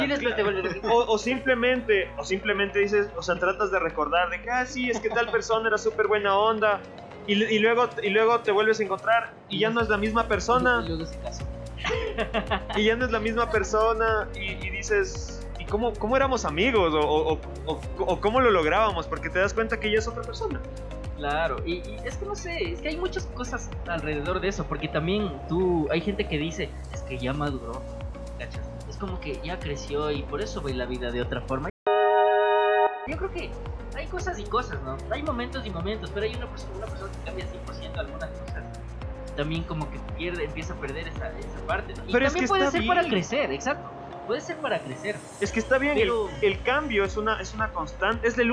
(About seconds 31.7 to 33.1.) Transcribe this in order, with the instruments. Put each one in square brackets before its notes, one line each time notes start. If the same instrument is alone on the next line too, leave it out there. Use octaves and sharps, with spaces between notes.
[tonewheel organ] G#4 D#5 F#5 A#5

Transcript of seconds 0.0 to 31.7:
y después te vuelven a O, o simplemente, o simplemente dices, o sea, tratas de recordar de que, ah, sí, es que tal persona era súper buena onda. Y, y luego, y luego te vuelves a encontrar y ya no es la misma persona. Y luego se casó. Y ya no es la misma persona. Y, y dices, ¿y cómo, cómo éramos amigos? O, o, o- o cómo lo lográbamos? Porque te das cuenta que ya es otra persona. Claro, y, y es que no sé, es que hay muchas cosas alrededor de eso, porque también tú, hay gente que dice, es que ya maduró, ¿cachas? Es como que ya creció y por eso ve la vida de otra forma.